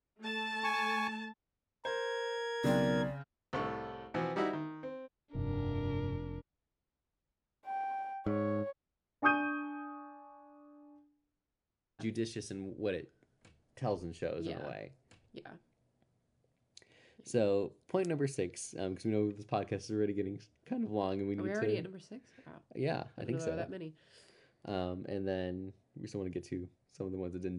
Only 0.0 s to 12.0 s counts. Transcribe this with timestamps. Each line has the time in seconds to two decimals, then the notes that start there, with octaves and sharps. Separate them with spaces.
0.20 A3 A5
0.64 G#5 C#6
1.85 A#4 C5 G#6
2.64 B1 C#3 C4 D5 G5
3.53 C2 A2 A3 C#6
4.14 B2 E3 F3 B3 C4
4.36 G3 D#4 E4 F#4 E5
4.53 D#3
4.83 C4
5.35 F1 G2 C3 D4 A#4
7.66 G5
8.26 G#2 C#5
9.22 D4 G#5 C#6 D#6 G6 D#7